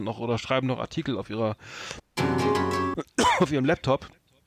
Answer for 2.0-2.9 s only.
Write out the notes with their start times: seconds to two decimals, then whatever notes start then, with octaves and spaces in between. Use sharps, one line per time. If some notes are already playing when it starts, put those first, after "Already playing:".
2.17 F#2 C3 E3 F#3 A#3 D4
2.38 G#3 A#3 C#4 G4 C5
2.55 F#2 C#5 B5
2.71 G4 C#5 E5